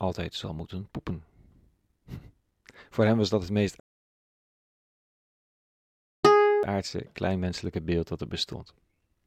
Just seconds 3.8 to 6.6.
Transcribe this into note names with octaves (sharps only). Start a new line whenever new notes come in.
G#4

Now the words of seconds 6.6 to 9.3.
aardse, kleinmenselijke beeld dat er bestond.